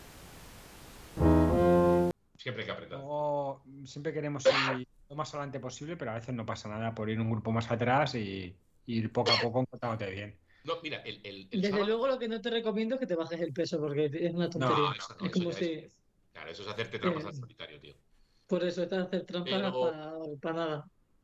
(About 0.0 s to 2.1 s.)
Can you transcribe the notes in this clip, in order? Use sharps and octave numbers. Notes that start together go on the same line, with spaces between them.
E2 D#4
F2 F3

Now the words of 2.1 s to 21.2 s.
siempre hay que apretar. Luego, siempre queremos ir lo más adelante posible, pero a veces no pasa nada por ir un grupo más atrás y ir poco a poco encontrándote bien. No, mira, el, el, el Desde sábado- luego lo que no te recomiendo es que te bajes el peso porque es una tontería. No, eso no, es como eso ya si... es- Claro, eso es hacerte trampas Eh, al solitario, tío. Por eso estás a hacer trampas para, para nada.